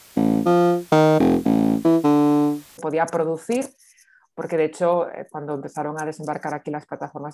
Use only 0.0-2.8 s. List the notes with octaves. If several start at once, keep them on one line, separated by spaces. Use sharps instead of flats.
A1
F3
D#3
F1
A1
E3
D3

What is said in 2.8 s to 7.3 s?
podía producir porque de hecho eh, cuando empezaron a desembarcar aquí las plataformas